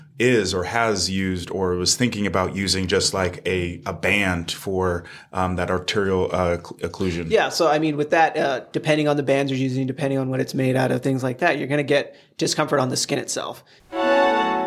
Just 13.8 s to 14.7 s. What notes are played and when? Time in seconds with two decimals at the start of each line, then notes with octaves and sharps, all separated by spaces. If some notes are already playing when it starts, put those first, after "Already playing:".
13.92 E4 F#4 C#5 F#5 A5
14.03 B3
14.07 C#4
14.23 A3
14.38 F#3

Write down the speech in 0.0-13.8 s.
is or has used or was thinking about using just like a, a band for um, that arterial uh, occlusion. Yeah, so I mean, with that, uh, depending on the bands you're using, depending on what it's made out of, things like that, you're going to get discomfort on the skin itself.